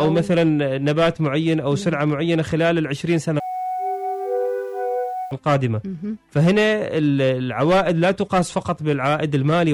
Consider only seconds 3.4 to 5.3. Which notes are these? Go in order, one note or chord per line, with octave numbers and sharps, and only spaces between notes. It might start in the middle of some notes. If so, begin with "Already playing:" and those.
Already playing: F#5
G4
B4
F#5